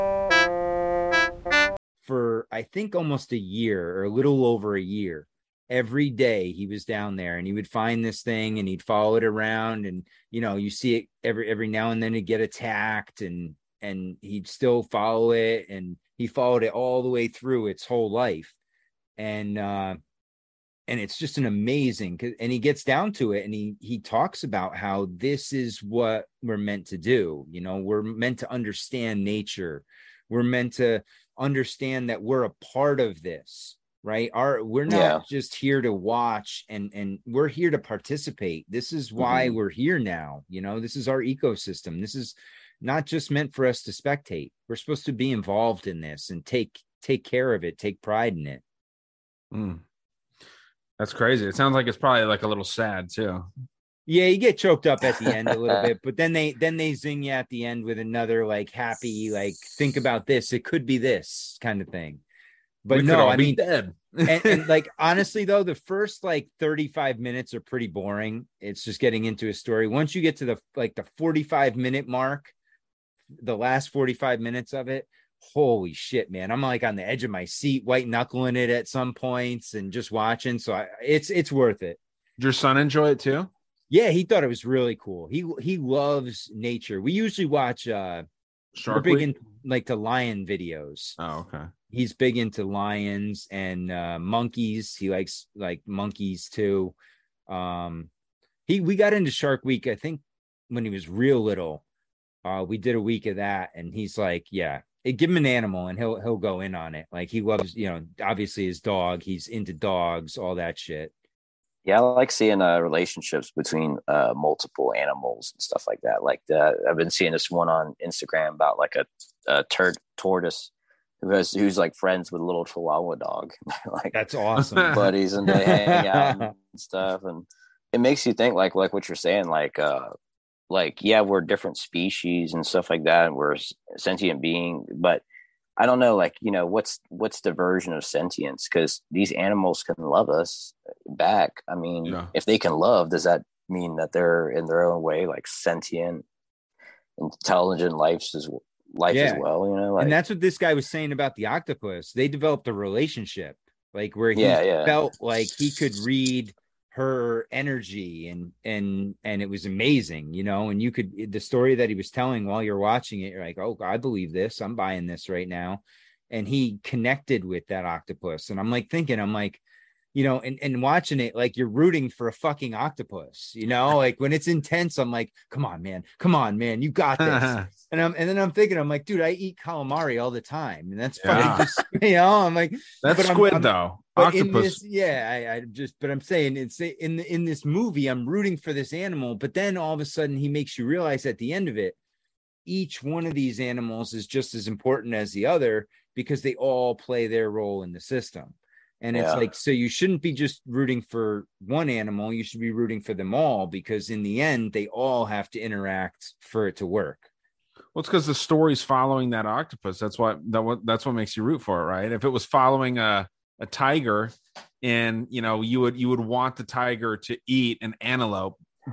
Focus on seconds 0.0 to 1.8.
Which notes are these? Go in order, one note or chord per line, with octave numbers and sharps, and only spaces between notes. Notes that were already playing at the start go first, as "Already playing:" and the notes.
Already playing: G3
F3 E4
E4
F3
G3 D4